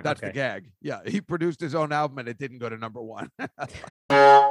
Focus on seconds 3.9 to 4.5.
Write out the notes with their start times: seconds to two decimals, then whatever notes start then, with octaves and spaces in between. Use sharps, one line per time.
4.10 C#3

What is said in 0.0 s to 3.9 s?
That's okay. the gag. Yeah, he produced his own album and it didn't go to number one.